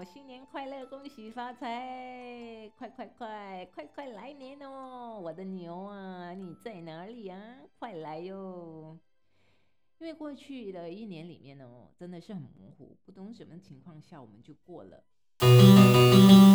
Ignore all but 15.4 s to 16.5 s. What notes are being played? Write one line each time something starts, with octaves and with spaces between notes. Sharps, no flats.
B2
G3
B2
B2
G3
G3